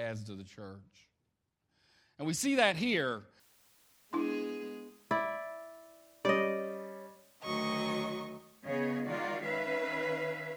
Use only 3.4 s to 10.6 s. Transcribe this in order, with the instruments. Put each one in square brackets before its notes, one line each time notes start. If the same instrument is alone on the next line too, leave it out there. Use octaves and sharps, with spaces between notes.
[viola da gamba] G#3 B3 G#4 [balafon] D4 E4 C6
[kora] E4 D5
[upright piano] G3 C#4 [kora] D5 D#5
[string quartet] D2 D#3 F#3 D#5 C#6
[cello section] C#3 B3 G#4 C#5 D#5
D#3 G#3 D#4 F4 F#4 D5
D#3 C#4 B4 E5 F5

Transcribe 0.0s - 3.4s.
adds to the church. And we see that here.